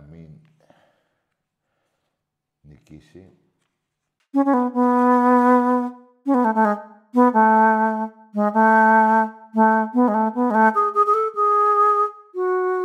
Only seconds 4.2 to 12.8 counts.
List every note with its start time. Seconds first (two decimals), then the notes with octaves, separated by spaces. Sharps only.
4.34 C#4
4.45 C#4
4.53 B3
4.73 B3
6.26 C#4
6.34 B3
6.44 A3
6.55 A3
6.65 G#3
7.14 B3
7.33 A3
8.34 G#3
8.53 A3
9.54 A3
9.94 B3
10.08 G#3
10.14 A3
10.35 B3
10.50 G#3
10.54 A3
10.74 G#4
10.94 G#4
11.06 G#4
11.14 A4
11.35 G#4
12.35 F#4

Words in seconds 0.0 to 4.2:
μην νικήσει.